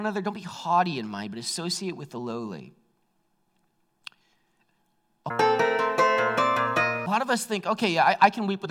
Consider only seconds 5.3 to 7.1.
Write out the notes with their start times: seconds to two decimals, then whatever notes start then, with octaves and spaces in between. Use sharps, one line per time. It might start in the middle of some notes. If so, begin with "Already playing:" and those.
Already playing: A#2
5.39 C4 A4
5.59 A3 A#4
5.79 C4
5.98 A3 C5
6.18 A#2
6.37 C4 D5
6.56 A#2
6.76 A#2 D#5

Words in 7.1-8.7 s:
lot of us think, okay, yeah, I, I, can weep with